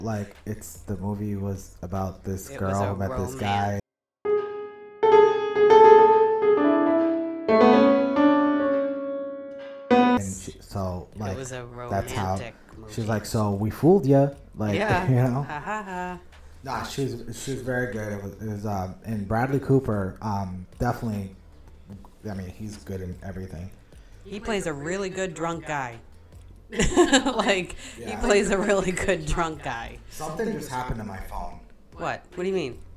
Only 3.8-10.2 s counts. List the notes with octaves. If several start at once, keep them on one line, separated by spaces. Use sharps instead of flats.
G#4
A4
G#4
G#4
A4
G#4
A4
G#4
D4
E4
E4
A3
B3
C#4
D4
C#4
B3